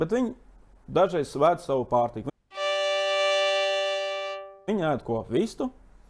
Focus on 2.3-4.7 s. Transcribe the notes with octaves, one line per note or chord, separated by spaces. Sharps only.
G4 D5